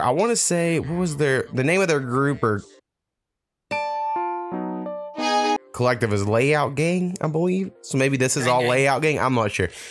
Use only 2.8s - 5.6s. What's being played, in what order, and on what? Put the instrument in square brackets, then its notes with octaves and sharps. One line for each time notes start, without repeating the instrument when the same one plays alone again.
[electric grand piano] D5 D7 [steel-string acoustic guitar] A5
[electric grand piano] F4
F#3 B3 D#4
D5
[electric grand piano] B3 [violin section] D#4 G#4 G#5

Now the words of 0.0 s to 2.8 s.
I want to say what was their the name of their group or